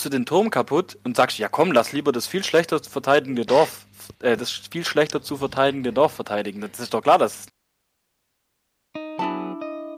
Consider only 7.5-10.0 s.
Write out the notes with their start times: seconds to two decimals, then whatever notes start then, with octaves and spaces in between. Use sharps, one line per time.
8.95 D#4
9.19 F#3 B3 D4 E4 G#4 A5
9.61 D#5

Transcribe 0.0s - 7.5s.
du den Turm kaputt und sagst, ja komm, lass lieber das viel schlechter verteidigende Dorf äh, das viel schlechter zu verteidigende Dorf verteidigen. Das ist doch klar, dass es